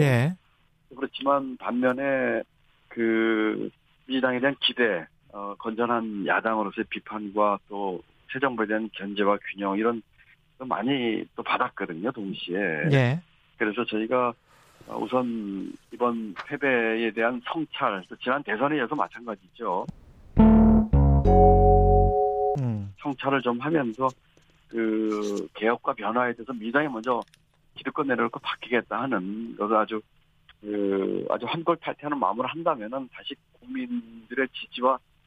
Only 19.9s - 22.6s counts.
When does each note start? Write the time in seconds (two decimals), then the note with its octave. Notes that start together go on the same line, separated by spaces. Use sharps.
20.37 D#1 A3
20.93 C#2
21.25 F#1 G#4 C#5 F#5